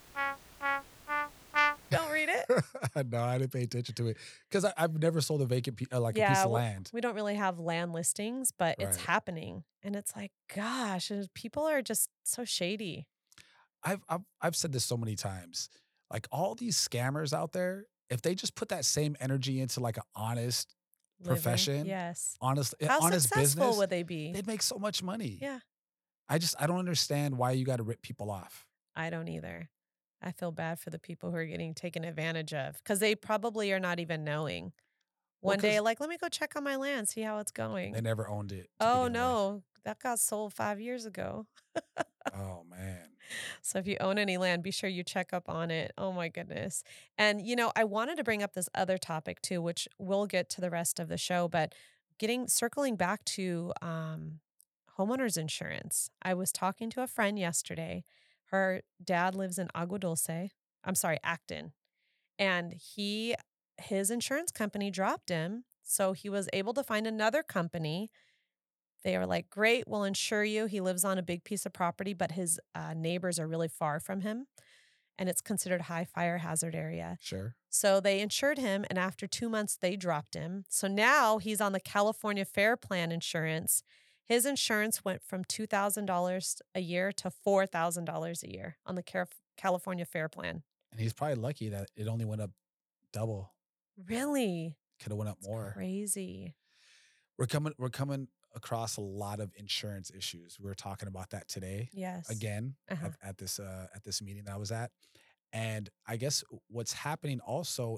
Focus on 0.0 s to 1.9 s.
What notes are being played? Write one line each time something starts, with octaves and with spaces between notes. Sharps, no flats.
C#4
C#4
D4
D4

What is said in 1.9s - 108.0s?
don't read it? no, I didn't pay attention to it because I've never sold a vacant uh, like a piece of land. We don't really have land listings, but it's happening. And it's like, gosh, people are just so shady. I've, I've I've said this so many times. Like all these scammers out there, if they just put that same energy into like an honest living. Profession? Yes. honestly, eh, How honest successful business, would they be? they'd make so much money. Yeah. I just I don't understand why you got to rip people off. I don't either. I feel bad for the people who are getting taken advantage of because they probably are not even knowing. Well, One day, 'cause- like, let me go check on my land, see how it's going. They never owned it. oh, no, with. That got sold five years ago. Oh man. So if you own any land, be sure you check up on it. Oh my goodness. And you know, I wanted to bring up this other topic too, which we'll get to the rest of the show, but getting circling back to um homeowners insurance. I was talking to a friend yesterday. Her dad lives in Agua Dulce. I'm sorry, Acton. And he his insurance company dropped him, so he was able to find another company they are like, great, we'll insure you. He lives on a big piece of property, but his uh, neighbors are really far from him. And it's considered high fire hazard area. Sure. So they insured him. And after two months, they dropped him. So now he's on the California Fair Plan insurance. His insurance went from $2,000 a year to $4,000 a year on the California Fair Plan. And he's probably lucky that it only went up double. Really? Could have went up It's more. Crazy. We're coming we're coming across a lot of insurance issues. We were talking about that today Yes. again Uh-huh. at, at this uh at this meeting that I was at. And I guess what's happening also